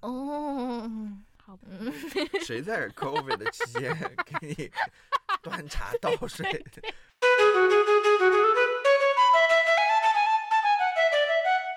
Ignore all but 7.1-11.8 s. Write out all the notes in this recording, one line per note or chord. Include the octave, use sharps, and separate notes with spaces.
B4
G#4
F#4
G#4
G#4
G#4
F#4
G#4
A4
B4
C#5
C#5
B5
E5
E5
E5
G#5
A5
A5
G#5
A5
A5
G#5
F#5
E5
D5
E5
F#5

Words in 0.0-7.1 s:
哦，好，谁在 COVID 的期间给你 端茶倒水？